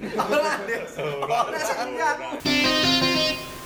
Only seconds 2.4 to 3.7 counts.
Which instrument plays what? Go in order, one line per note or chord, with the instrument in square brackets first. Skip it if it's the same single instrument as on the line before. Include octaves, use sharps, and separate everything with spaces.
[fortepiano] C3 [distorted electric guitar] D4
[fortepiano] C4 [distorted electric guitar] D#4
[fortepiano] C3 [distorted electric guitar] F4
[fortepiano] C4 [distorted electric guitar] F4
[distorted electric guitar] D#4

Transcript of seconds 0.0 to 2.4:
Ora Des. Ora. Ora sengaja.